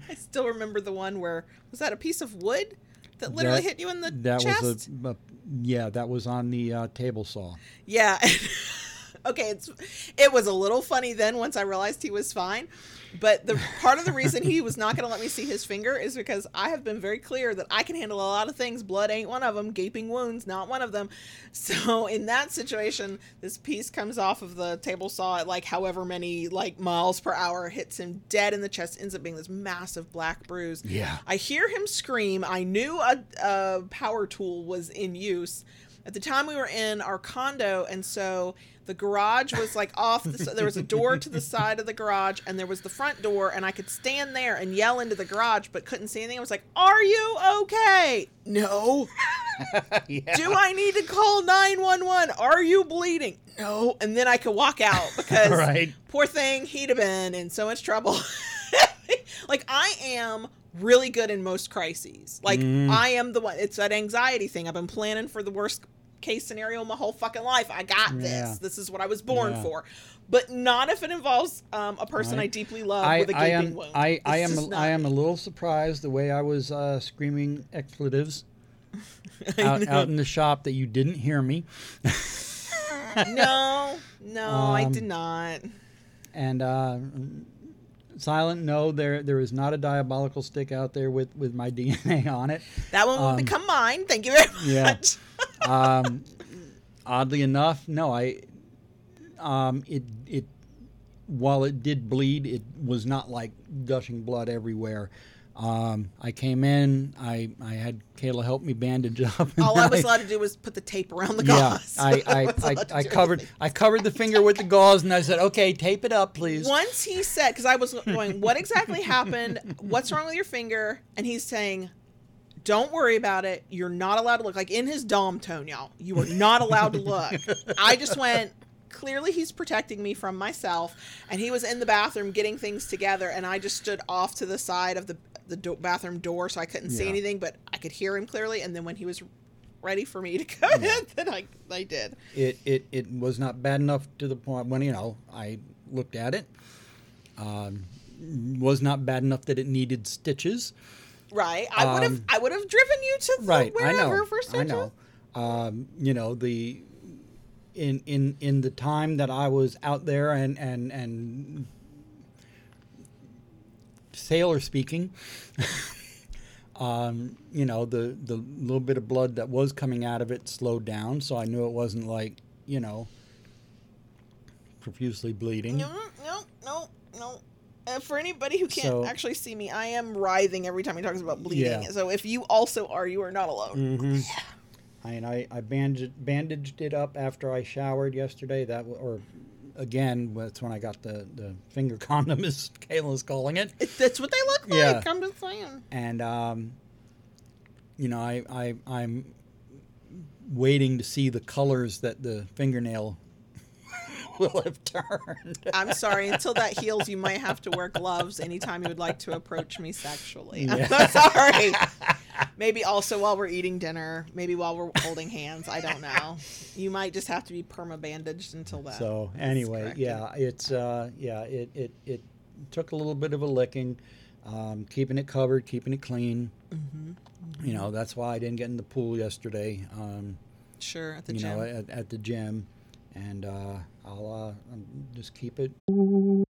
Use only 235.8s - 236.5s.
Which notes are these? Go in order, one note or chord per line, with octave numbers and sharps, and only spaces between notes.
G3